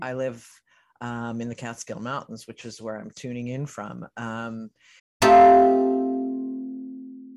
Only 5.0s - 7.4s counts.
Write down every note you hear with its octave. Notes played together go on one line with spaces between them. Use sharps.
A3 C4 D#4 F4 G4